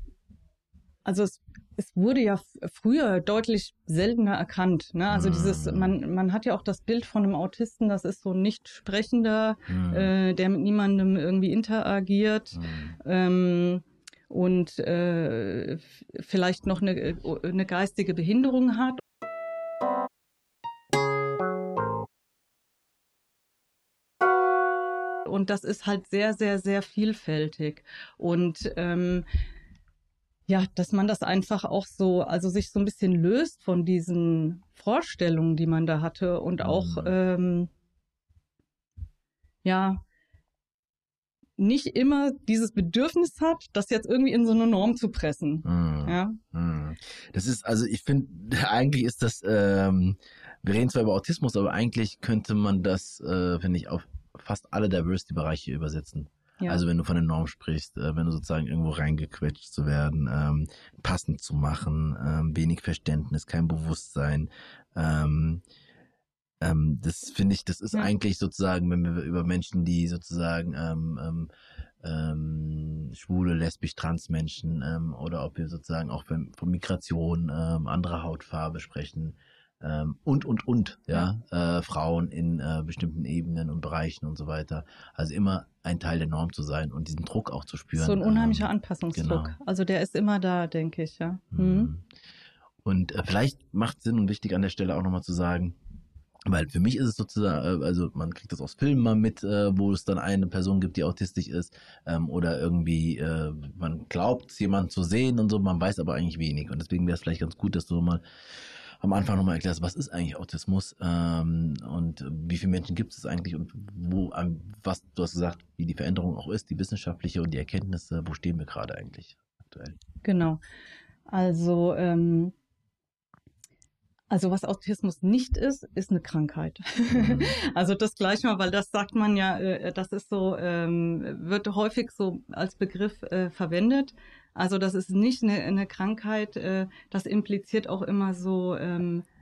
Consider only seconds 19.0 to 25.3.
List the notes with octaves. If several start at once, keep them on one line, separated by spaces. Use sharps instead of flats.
E5
G3 B3 C4
A#5
C#3 G#4
F#3
A1 A#4 C5
F#4 B4 F5 F#5